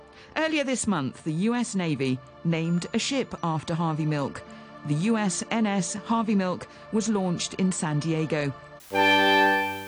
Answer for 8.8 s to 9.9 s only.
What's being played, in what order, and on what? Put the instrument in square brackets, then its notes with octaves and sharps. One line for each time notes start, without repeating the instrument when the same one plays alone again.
[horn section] G2 G4 G5 A5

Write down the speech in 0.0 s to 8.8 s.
Earlier this month, the US Navy named a ship after Harvey Milk. The USNS Harvey Milk was launched in San Diego.